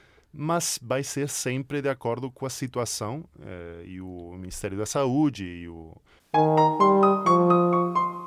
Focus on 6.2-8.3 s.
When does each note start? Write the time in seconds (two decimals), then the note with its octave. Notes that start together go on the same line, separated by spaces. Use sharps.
6.34 D#3 G#5
6.57 A#5
6.80 G3 C6
7.03 D#6
7.26 F3 C#6
7.50 D#6
7.73 C#6
7.95 C6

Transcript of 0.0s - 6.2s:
mas vai ser sempre de acordo com a situação é, e o Ministério da Saúde e, o,